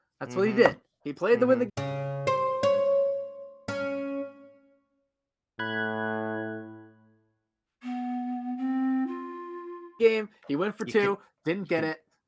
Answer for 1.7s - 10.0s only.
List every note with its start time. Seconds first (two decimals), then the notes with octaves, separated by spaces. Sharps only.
1.77 C#3
2.27 C5
2.63 C#5
3.68 C#4
5.59 A2 B5 F#6 G#6
7.82 B3
8.57 C4
9.07 F4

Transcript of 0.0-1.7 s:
That's what he Mhm. did. He played to win the Mhm.